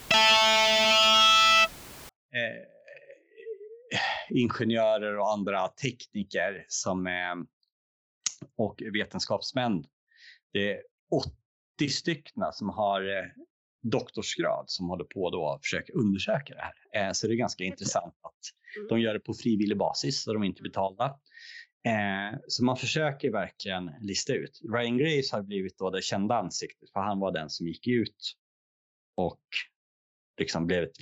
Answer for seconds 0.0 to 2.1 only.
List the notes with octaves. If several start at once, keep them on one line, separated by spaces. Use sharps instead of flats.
E5 A5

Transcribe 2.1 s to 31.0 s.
eh, ingenjörer och andra tekniker som är, och vetenskapsmän. Det är 80 stycken som har eh, doktorsgrad som håller på då att försöka undersöka det här. Eh, så det är ganska intressant att mm. de gör det på frivillig basis så de är inte betalda. Eh, så man försöker verkligen lista ut. Ryan Grace har blivit då det kända ansiktet för han var den som gick ut och liksom blev ett